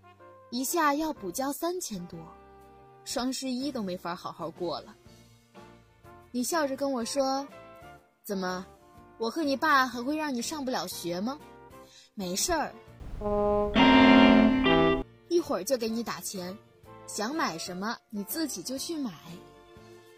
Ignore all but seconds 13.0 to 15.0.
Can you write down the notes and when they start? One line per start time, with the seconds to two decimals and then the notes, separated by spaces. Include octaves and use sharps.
13.22 G#3
13.76 F#2 A3 C4 D4 A#5
14.66 E3 G4